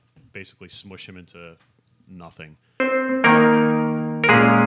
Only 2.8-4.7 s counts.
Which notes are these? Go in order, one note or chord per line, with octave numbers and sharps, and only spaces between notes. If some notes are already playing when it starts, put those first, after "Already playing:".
Already playing: C4 C5
D#3 A#3 D#4 A#4
A#4
A#2 G#3 C#4 G#4